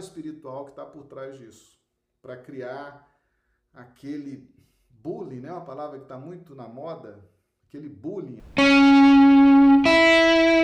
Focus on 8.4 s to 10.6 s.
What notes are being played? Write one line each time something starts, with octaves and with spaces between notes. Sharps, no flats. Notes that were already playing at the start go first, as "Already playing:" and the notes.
C#4
E4